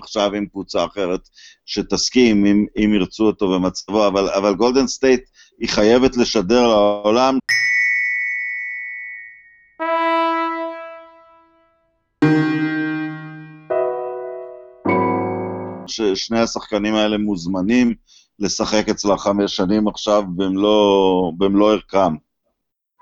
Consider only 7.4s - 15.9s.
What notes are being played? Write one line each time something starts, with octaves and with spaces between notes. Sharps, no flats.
A#6 B6 C#7
E4
D#3
F#4 B4 D#5 E5
G#1 F#3 E4 B5 C#7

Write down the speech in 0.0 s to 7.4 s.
עכשיו עם קבוצה אחרת שתסכים אם, אם ירצו אותו במצבו, אבל, אבל גולדן סטייט היא חייבת לשדר לעולם